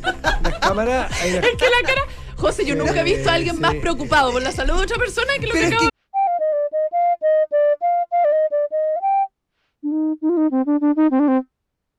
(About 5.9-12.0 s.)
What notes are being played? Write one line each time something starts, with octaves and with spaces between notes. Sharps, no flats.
G5
F5
D#5
D5
D#5
F5
D#5
D5
F5
F5
D5
D#5
D5
D#5
F5
G5
D4
D#4
D#4
F4
D#4
C4
D4
D4
D#4
C4
D4
C4